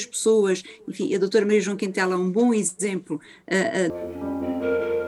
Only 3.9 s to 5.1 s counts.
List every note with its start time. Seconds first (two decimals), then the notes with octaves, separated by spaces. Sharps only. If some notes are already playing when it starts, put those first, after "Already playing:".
Already playing: F2
4.02 F2
4.11 C#4
4.21 G3
4.41 F2 C4
4.60 F2 A#4
4.80 F2 A#4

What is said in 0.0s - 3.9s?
pessoas, enfim, a doutora Maria João Quintela é um bom exemplo uh,